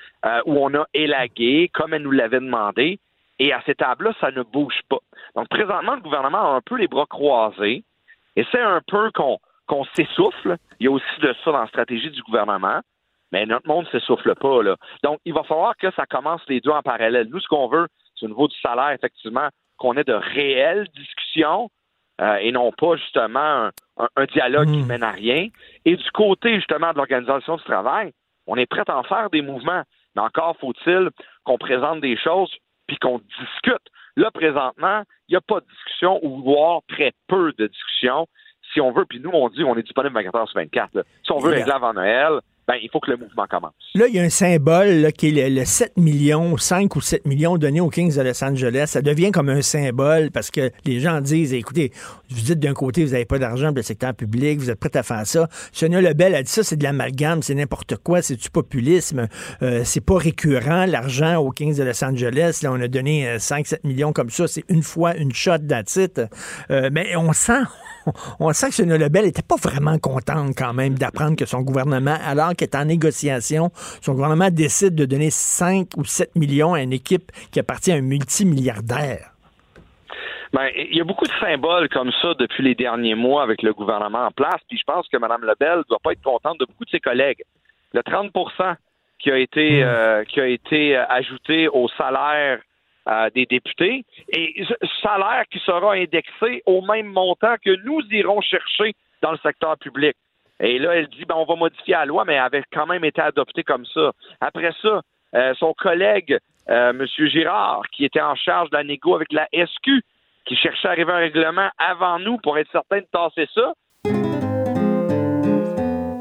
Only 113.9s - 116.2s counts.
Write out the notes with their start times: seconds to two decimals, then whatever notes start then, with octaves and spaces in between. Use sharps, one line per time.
114.05 C3 G#3 G#4
114.14 F4
114.24 E4
114.32 D4
114.41 G#2 C4
114.66 B3
114.75 F3 G#3 C4
115.09 G#2 D3 D4
115.43 F3 G#3
115.77 F2 B3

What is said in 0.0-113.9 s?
euh, où on a élagué, comme elle nous l'avait demandé, et à ces tables-là, ça ne bouge pas. Donc présentement, le gouvernement a un peu les bras croisés, et c'est un peu qu'on s'essouffle. Il y a aussi de ça dans la stratégie du gouvernement, mais notre monde ne s'essouffle pas. Là. Donc, il va falloir que ça commence les deux en parallèle. Nous, ce qu'on veut, au niveau du salaire, effectivement, qu'on ait de réelles discussions euh, et non pas justement un, dialogue qui qui hmm. mène à rien. Et du côté justement de l'organisation du travail, on est prêt à en faire des mouvements. Mais encore faut-il qu'on présente des choses puis qu'on discute. Là, présentement, il n'y a pas de discussion ou voire très peu de discussion. Si on veut, puis nous, on dit on est disponible 24 heures sur 24. Si on veut régler avant Noël, ben, il faut que le mouvement commence. Là, il y a un symbole qui est le, 7 millions, 5 ou 7 millions donnés aux Kings de Los Angeles. Ça devient comme un symbole parce que les gens disent, écoutez, vous dites d'un côté, vous n'avez pas d'argent pour le secteur public, vous êtes prêt à faire ça. Sonia Lebel a dit ça, c'est de l'amalgame, c'est n'importe quoi, c'est du populisme, euh, c'est pas récurrent, l'argent aux Kings de Los Angeles. Là, on a donné 5-7 euh, millions comme ça, c'est une fois, une shot d'attitude. Euh, mais on sent, on sent que Sonia Lebel n'était pas vraiment contente quand même d'apprendre que son gouvernement, alors est en négociation. Son gouvernement décide de donner 5 ou 7 millions à une équipe qui appartient à un multimilliardaire. Ben, il y a beaucoup de symboles comme ça depuis les derniers mois avec le gouvernement en place, puis je pense que Mme Lebel ne doit pas être contente de beaucoup de ses collègues. Le 30 qui a été, hmm. euh, qui a été euh, ajouté au salaire euh, des députés, et salaire qui sera indexé au même montant que nous irons chercher dans le secteur public. Et là, elle dit, ben, on va modifier la loi, mais elle avait quand même été adoptée comme ça. Après ça, euh, son collègue, euh, M. Girard, qui était en charge de la négo avec la SQ, qui cherchait à arriver à un règlement avant nous pour être certain de tasser ça,